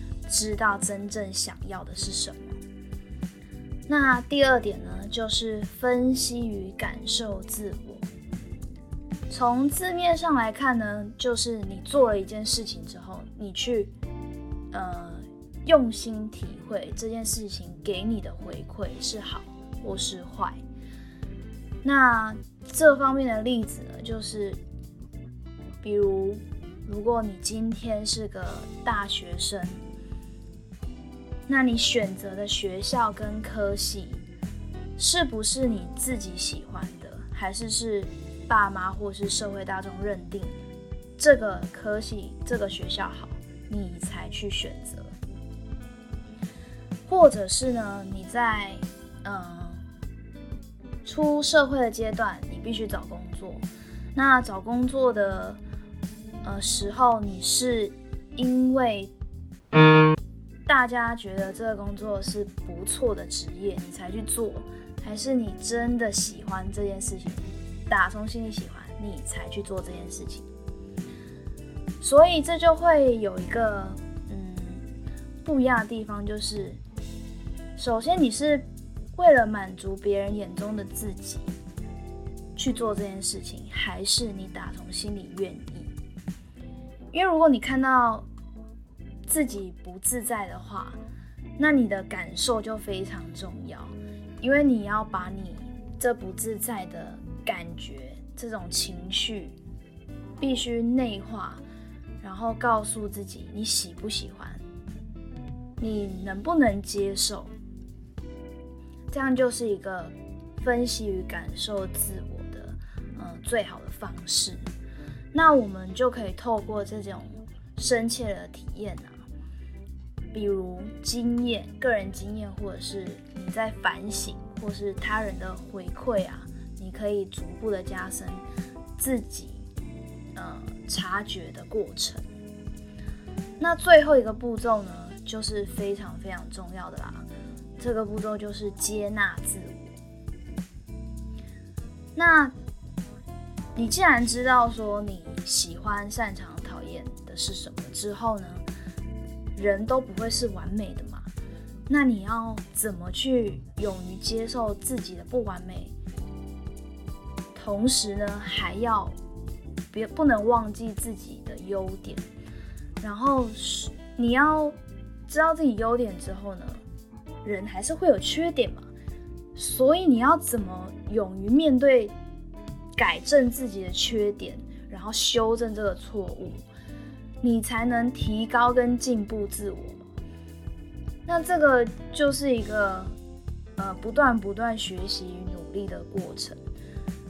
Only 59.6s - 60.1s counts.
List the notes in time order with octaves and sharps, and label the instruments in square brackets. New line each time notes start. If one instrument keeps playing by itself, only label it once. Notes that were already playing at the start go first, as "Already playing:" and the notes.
[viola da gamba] D#3